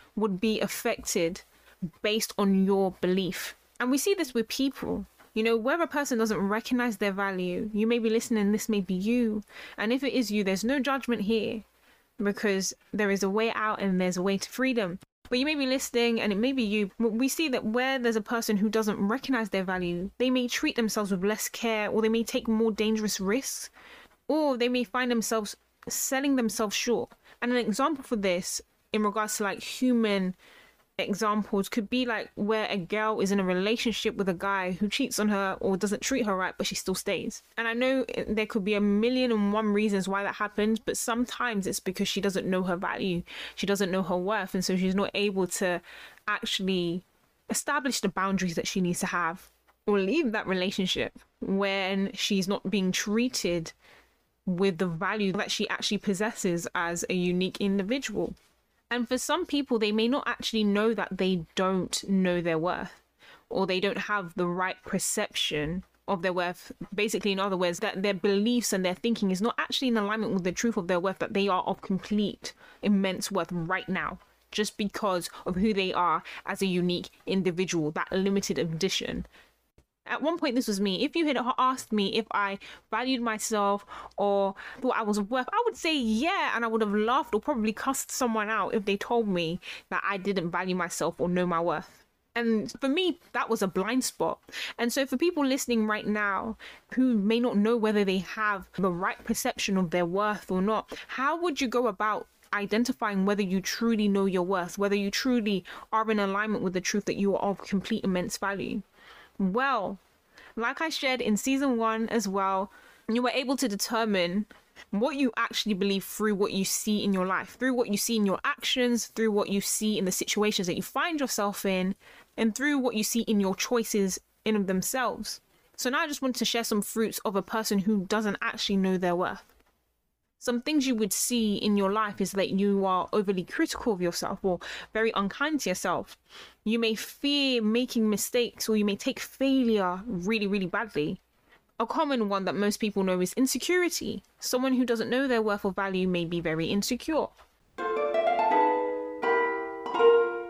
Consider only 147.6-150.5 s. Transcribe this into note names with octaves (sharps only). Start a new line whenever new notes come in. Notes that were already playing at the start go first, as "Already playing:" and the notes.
F4 A4 C5
D5
E5
F5
A5
D#4 G#4 B4
E4 G4 A#4 B5
B5
F4 A#4 A#5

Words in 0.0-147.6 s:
would be affected based on your belief. And we see this with people. You know, where a person doesn't recognize their value, you may be listening, this may be you. And if it is you, there's no judgment here because there is a way out and there's a way to freedom. But you may be listening and it may be you. We see that where there's a person who doesn't recognize their value, they may treat themselves with less care or they may take more dangerous risks or they may find themselves selling themselves short. And an example for this in regards to like human examples could be like where a girl is in a relationship with a guy who cheats on her or doesn't treat her right, but she still stays. And I know there could be a million and one reasons why that happens, but sometimes it's because she doesn't know her value, she doesn't know her worth, and so she's not able to actually establish the boundaries that she needs to have or leave that relationship when she's not being treated with the value that she actually possesses as a unique individual. And for some people, they may not actually know that they don't know their worth or they don't have the right perception of their worth. Basically, in other words, that their beliefs and their thinking is not actually in alignment with the truth of their worth, that they are of complete, immense worth right now, just because of who they are as a unique individual, that limited edition at one point this was me. If you had asked me if i valued myself or thought i was worth i would say yeah and i would have laughed or probably cussed someone out if they told me that i didn't value myself or know my worth. And for me that was a blind spot. And so for people listening right now who may not know whether they have the right perception of their worth or not how would you go about identifying whether you truly know your worth, whether you truly are in alignment with the truth that you are of complete immense value well. Like I shared in season one as well, you were able to determine what you actually believe through what you see in your life, through what you see in your actions, through what you see in the situations that you find yourself in, and through what you see in your choices in themselves. So now I just want to share some fruits of a person who doesn't actually know their worth some things you would see in your life is that you are overly critical of yourself or very unkind to yourself. You may fear making mistakes or you may take failure really, really badly. A common one that most people know is insecurity. Someone who doesn't know their worth or value may be very insecure